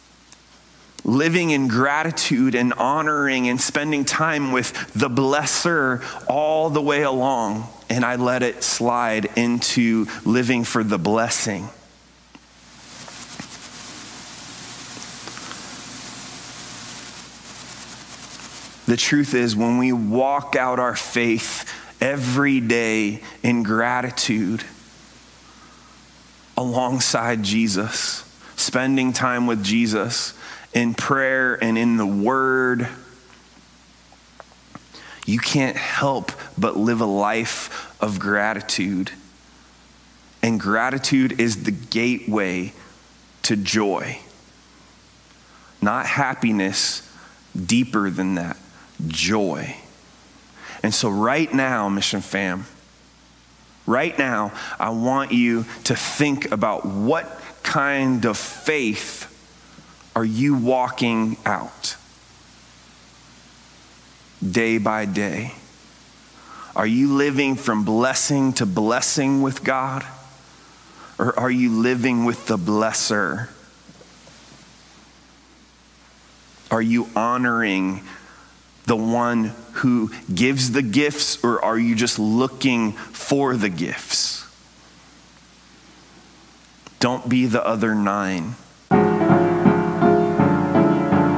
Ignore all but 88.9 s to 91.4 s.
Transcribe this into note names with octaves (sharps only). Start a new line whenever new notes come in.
A1 G#2 F3 G#3 F#4
E4
A1 G#2 F3 G#3 F4
A1 G#2 F3 G#3
A1 G#2 F3 G#3 F4
F#2 D3 F3 G#3
F#2 D3 F3 G#3 E4
F#2 D3 F3 G#3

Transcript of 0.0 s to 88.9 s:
living in gratitude and honoring and spending time with the blesser all the way along, and I let it slide into living for the blessing. The truth is, when we walk out our faith every day in gratitude alongside Jesus, spending time with Jesus in prayer and in the Word, you can't help but live a life of gratitude. And gratitude is the gateway to joy, not happiness, deeper than that, joy. And so, right now, Mission Fam, right now, I want you to think about what kind of faith are you walking out day by day? Are you living from blessing to blessing with God? Or are you living with the blesser? Are you honoring the one who gives the gifts, or are you just looking for the gifts? Don't be the other nine.